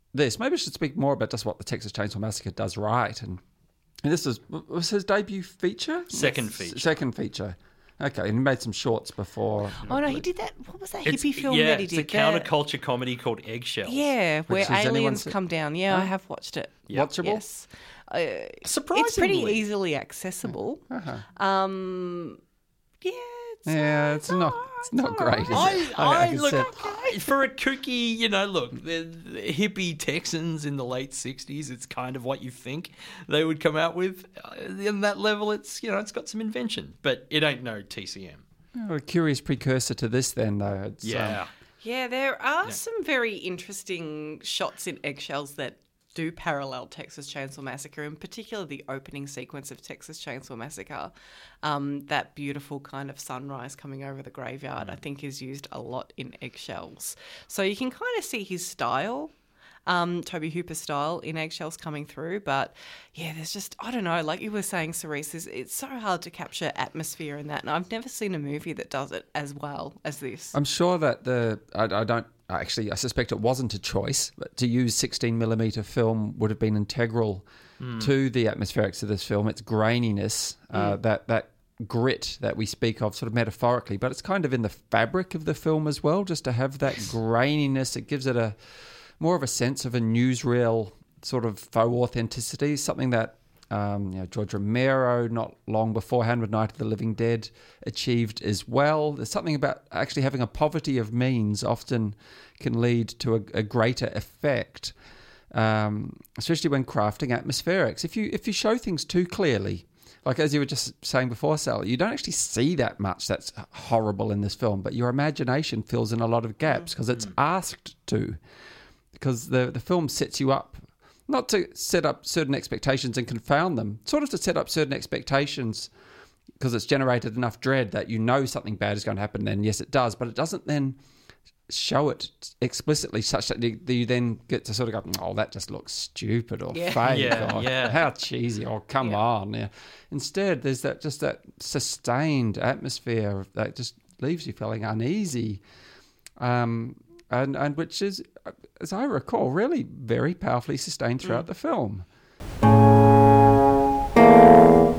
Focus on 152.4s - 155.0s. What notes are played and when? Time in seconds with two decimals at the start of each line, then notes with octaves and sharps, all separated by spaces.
152.63 A2 C#3 G#5
154.16 E2 A3 A#3 F5